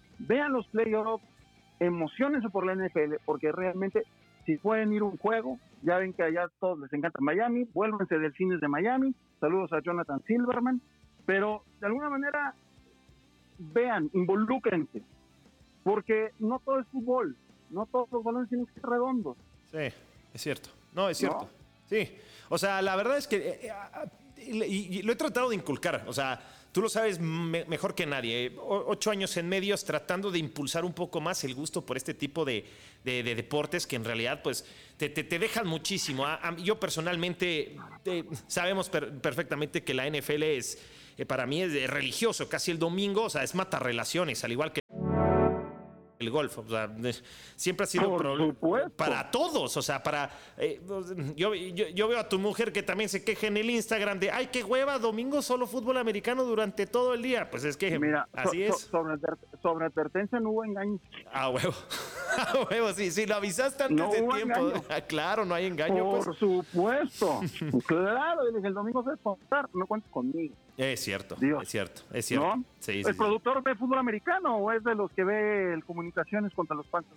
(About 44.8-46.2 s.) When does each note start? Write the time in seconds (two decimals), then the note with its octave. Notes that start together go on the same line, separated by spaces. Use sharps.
44.91 E2 D3 F#3 A3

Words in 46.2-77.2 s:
el golf. O sea, siempre ha sido para todos, o sea, para... Eh, yo, yo, veo a tu mujer que también se queja en el Instagram de, ay, qué hueva, domingo solo fútbol americano durante todo el día. Pues es que Mira, así es. sobre, sobre advertencia no hubo engaño. Ah, huevo. Ah, huevo, sí, sí, lo avisaste antes de tiempo. claro, no hay engaño. Por pues. supuesto. claro, el domingo se va no cuentes conmigo. Es cierto, es cierto, es cierto. ¿El productor ve fútbol americano o es de los que ve comunicaciones contra los panzas